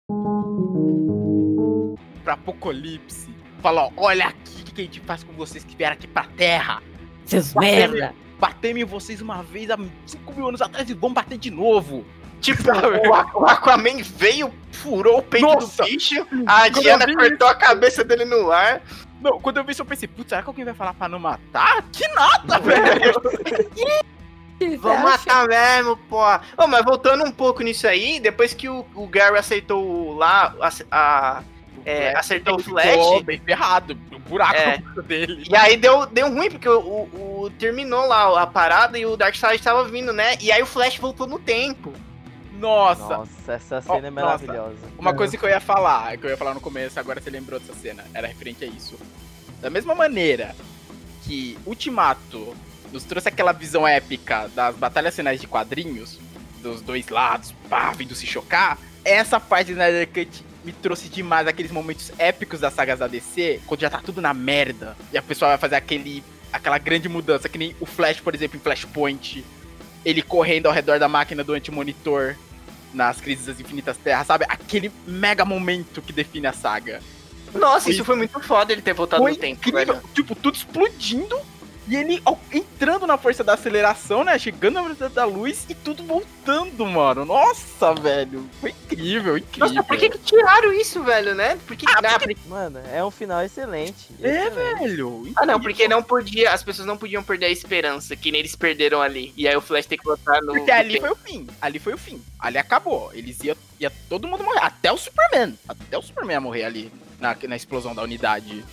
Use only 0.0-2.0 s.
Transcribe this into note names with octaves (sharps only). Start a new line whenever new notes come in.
G#3
G#3
G#3
F#3
D#3
D#3
G#2
D#3
G#2
A3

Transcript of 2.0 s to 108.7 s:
pra Apocalipse. Falou, ó, olha aqui o que a gente faz com vocês que vieram aqui pra Terra. Seus Batemos- merda. Batemos em vocês uma vez há 5 mil anos atrás e vamos bater de novo. Tipo, o, Aqu- o Aquaman veio, furou o peito Nossa! do bicho, a Diana cortou a cabeça dele no ar. Não, quando eu vi isso eu pensei, putz, será que alguém vai falar pra não matar? Que nada, velho. Vamos matar mesmo, pô. Ô, mas voltando um pouco nisso aí, depois que o, o Gary aceitou lá, a, a- é, acertou o Flash, Ficou bem ferrado. O buraco É. dele. e aí deu, deu ruim, porque o, o- o- terminou lá a parada e o Darkseid tava vindo, né? E aí o Flash voltou no tempo. Nossa, Nossa, essa cena é nossa. maravilhosa. Uma coisa que eu ia falar, que eu ia falar no começo, agora você lembrou dessa cena, era referente a isso. Da mesma maneira que Ultimato nos trouxe aquela visão épica das batalhas finais de quadrinhos, dos dois lados, pá, vindo se chocar, essa parte do Snyder Cut me trouxe demais aqueles momentos épicos das sagas da DC, quando já tá tudo na merda, e a pessoa vai fazer aquele, aquela grande mudança, que nem o Flash, por exemplo, em Flashpoint, ele correndo ao redor da máquina do antimonitor, nas Crises das Infinitas Terras, sabe? Aquele mega momento que define a saga. Nossa, Foi- isso foi muito foda ele ter voltado Foi no tempo, incrível. velho. Tipo, tudo explodindo e ele ó, entrando na força da aceleração, né? Chegando na velocidade da luz e tudo voltando, mano. Nossa, velho. Foi incrível, incrível. Nossa, por que, que tiraram isso, velho, né? Porque, ah, porque- Mano, é um final excelente. É, excelente. velho. ah, não, incrível. porque não podia, as pessoas não podiam perder a esperança, que nem eles perderam ali. E aí o Flash tem que voltar no. Porque ali foi o fim. Ali foi o fim. Ali acabou. Eles iam ia todo mundo morrer. Até o Superman. Até o Superman ia morrer ali. Na, na explosão da unidade.